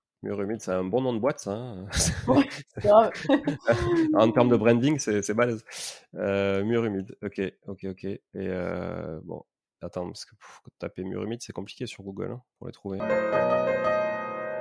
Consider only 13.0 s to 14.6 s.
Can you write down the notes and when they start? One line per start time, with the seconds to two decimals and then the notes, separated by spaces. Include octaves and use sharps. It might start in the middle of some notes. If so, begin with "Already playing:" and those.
Already playing: A2 F#3 D#5
13.10 C5
13.32 B2 F#3 D#5
13.50 D#5
13.67 C5
13.84 D#5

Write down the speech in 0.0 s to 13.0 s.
Mur humide, c'est un bon nom de boîte, ça. Hein. en termes de branding, c'est balèze. Euh, mur humide, ok, ok, ok. Et euh, bon, attends, parce que pour taper mur humide, c'est compliqué sur Google hein, pour les trouver.